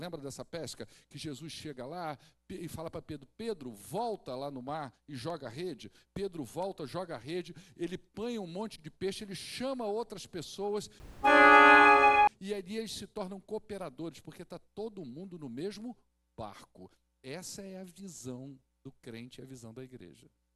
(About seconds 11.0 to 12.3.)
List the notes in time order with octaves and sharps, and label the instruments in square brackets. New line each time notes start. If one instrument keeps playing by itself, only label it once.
[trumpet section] C#4 D4 F4 [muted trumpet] G#4 [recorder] G#5